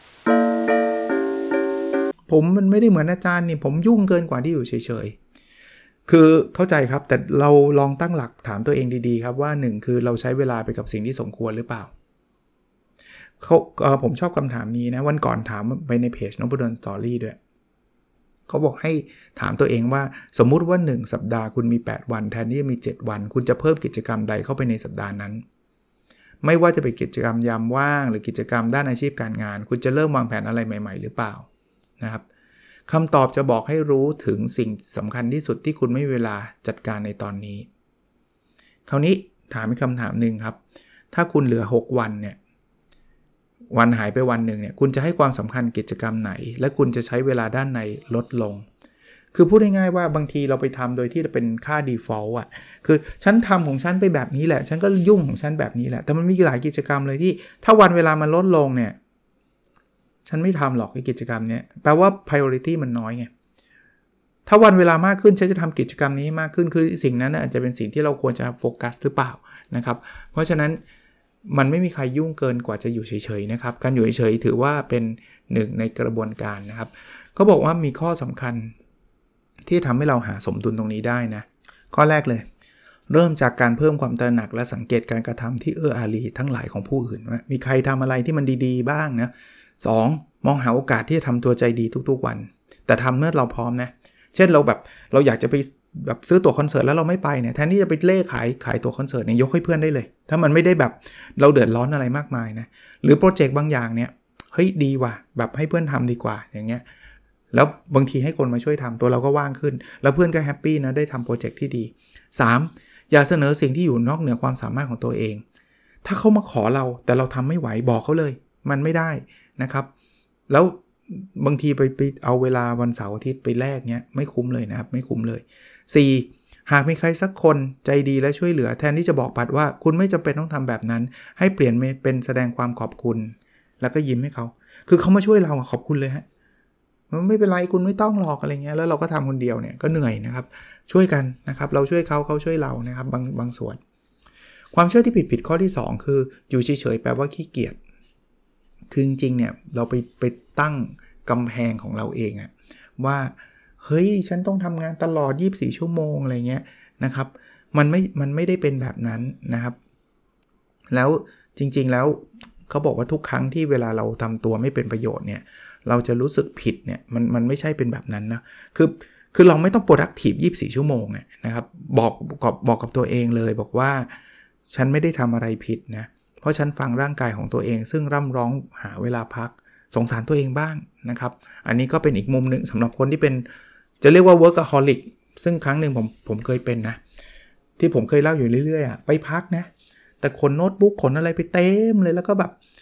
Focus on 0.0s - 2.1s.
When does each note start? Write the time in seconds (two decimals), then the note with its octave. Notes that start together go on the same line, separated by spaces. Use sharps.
0.26 A#3 E4 A4 D5 F5
0.68 A#3 E4 A4 D5 F5
1.09 C#4 E4 G4 C#5
1.51 C#4 E4 G4 C#5
1.93 C#4 E4 G4 C#5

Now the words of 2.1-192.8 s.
ผมมันไม่ได้เหมือนอาจารย์นี่ผมยุ่งเกินกว่าที่อยู่เฉยๆ คือเข้าใจครับแต่เราลองตั้งหลักถามตัวเองดีๆ ครับว่า 1 คือเราใช้เวลาไปกับสิ่งที่สมควรหรือเปล่า เขาผมชอบคำถามนี้นะ วันก่อนถามไปในเพจนบุดนสตอรี่ด้วยเขาบอกให้ถามตัวเองว่า สมมุติว่า 1 สัปดาห์คุณมี 8 วัน แทนที่จะมี 7 วัน คุณจะเพิ่มกิจกรรมใดเข้าไปในสัปดาห์นั้น ไม่ว่าจะเป็นกิจกรรมยามว่าง หรือกิจกรรมด้านอาชีพการงาน คุณจะเริ่มวางแผนอะไรใหม่ ๆ หรือเปล่านะครับคำตอบจะบอกให้รู้ถึงสิ่งสำคัญที่สุดที่คุณไม่เวลาจัดการในตอนนี้คราวนี้ถามอีกคำถามหนึ่งครับ ถ้าคุณเหลือ 6 วันเนี่ย วันหายไปวันหนึ่งเนี่ย คุณจะให้ความสำคัญกิจกรรมไหน และคุณจะใช้เวลาด้านในลดลง คือพูดง่ายๆว่าบางทีเราไปทำโดยที่เป็นค่า default อะ คือฉันทำของฉันไปแบบนี้แหละ ฉันก็ยุ่งของฉันแบบนี้แหละ แต่มันมีหลายกิจกรรมเลยที่ถ้าวันเวลามันลดลงเนี่ย ฉันไม่ทำหรอกกิจกรรมเนี้ย แปลว่า priority มันน้อยไง ถ้าวันเวลามากขึ้นฉันจะทำกิจกรรมนี้มากขึ้น คือสิ่งนั้นอาจจะเป็นสิ่งที่เราควรจะโฟกัสหรือเปล่านะครับเพราะฉะนั้นมันไม่มีใครยุ่งเกินกว่าจะอยู่เฉยๆนะครับ การอยู่เฉยๆถือว่าเป็นหนึ่งในกระบวนการนะครับเขาบอกว่ามีข้อสำคัญที่ทำให้เราหาสมดุลตรงนี้ได้นะข้อแรกเลยเริ่มจากการเพิ่มความตระหนักและสังเกตการกระทำที่เอื้ออารีทั้งหลายของผู้อื่นว่ามีใครทำอะไรที่มันดีๆ บ้างนะสมองหาโอกาสที่จะทำตัวใจดีทุกๆวันแต่ทำเมื่อเราพร้อมนะเช่นเราแบบเราอยากจะไปแบบซื้อตั๋วคอนเสิร์ตแล้วเราไม่ไปเนี่ยแทนที่จะไปเร่ขายขายตั๋วคอนเสิร์ตเนี่ยยกให้เพื่อนได้เลย ถ้ามันไม่ได้แบบเราเดือดร้อนอะไรมากมายนะ หรือ project บางอย่างเนี่ย เฮ้ยดีว่ะแบบให้เพื่อนทำดีกว่าอย่างเงี้ยแล้ว บางทีให้คนมาช่วยทำตัวเราก็ว่างขึ้น แล้วเพื่อนก็ happy นะได้ทำ project ที่ดี 3. อย่าเสนอสิ่งที่อยู่นอกเหนือความสามารถของตัวเองถ้าเขามาขอเราแต่เราทำไม่ไหวบอกเขาเลยมันไม่ได้นะครับแล้วบางทีไปไปเอาเวลาวันเสาร์อาทิตย์ไปแลกเนี้ยไม่คุ้มเลยนะครับไม่คุ้มเลย 4. หากมีใครสักคนใจดีและช่วยเหลือแทนที่จะบอกปัดว่าคุณไม่จำเป็นต้องทำแบบนั้นให้เปลี่ยนเป็นแสดงความขอบคุณแล้วก็ยิ้มให้เขาคือเขามาช่วยเราขอบคุณเลยฮะมันไม่เป็นไรคุณไม่ต้องหรอกอะไรเงี้ยแล้วเราก็ทำคนเดียวเนี่ยก็เหนื่อยนะครับช่วยกันนะครับ เราช่วยเขาเขาช่วยเรานะครับบางบางส่วน ความเชื่อที่ผิดผิดข้อที่ 2 คืออยู่เฉยๆแปลว่าขี้เกียจ คือจริงๆเนี่ยเราไปไปตั้งกำแพงของเราเองอะว่า เฮ้ยฉันต้องทำงานตลอด 24 ชั่วโมงอะไรเงี้ย นะครับมันไม่มันไม่ได้เป็นแบบนั้นนะครับแล้วจริงๆแล้วเขาบอกว่าทุกครั้งที่เวลาเราทำตัวไม่เป็นประโยชน์เนี่ยเราจะรู้สึกผิดเนี่ยมันมันไม่ใช่เป็นแบบนั้นนะคือ คือเราไม่ต้อง productive 24 ชั่วโมง นะครับบอกบอกบอกกับตัวเองเลย บอกว่าฉันไม่ได้ทำอะไรผิดนะเพราะฉันฟังร่างกายของตัวเอง ซึ่งร่ำร้องหาเวลาพักสงสารตัวเองบ้างนะครับอันนี้ก็เป็นอีกมุมหนึ่งสำหรับคนที่เป็น จะเรียกว่า workaholic ซึ่งครั้งหนึ่งผมผมเคยเป็นนะที่ผมเคยเล่าอยู่เรื่อยๆอะไปพักนะแต่ขนโน้ตบุ๊กขนอะไรไปเต็มเลยแล้วก็แบบ